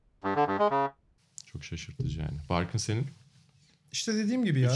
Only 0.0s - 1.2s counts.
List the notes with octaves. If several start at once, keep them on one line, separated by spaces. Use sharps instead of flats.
G2
D3
G2
G#3
C#3